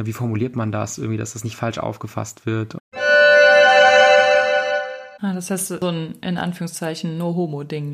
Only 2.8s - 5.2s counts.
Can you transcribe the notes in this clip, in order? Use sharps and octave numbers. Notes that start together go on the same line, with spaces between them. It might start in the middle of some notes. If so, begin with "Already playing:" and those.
C5 D5 G5 E6 F#6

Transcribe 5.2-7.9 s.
Ah, das heißt so ein, in Anführungszeichen, No-Homo-Ding.